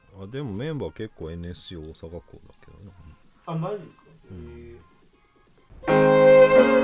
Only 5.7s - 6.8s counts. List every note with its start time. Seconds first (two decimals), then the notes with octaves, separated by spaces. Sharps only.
5.88 D#3 G#3 C4 C5
6.56 A#3 C#4 G#4